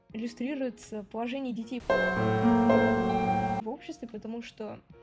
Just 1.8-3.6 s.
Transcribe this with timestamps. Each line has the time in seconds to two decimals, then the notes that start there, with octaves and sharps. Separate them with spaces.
1.89 F#3 C5
2.16 A2
2.43 A#3
2.70 A2 C5
2.96 F#3
3.09 G5
3.23 A2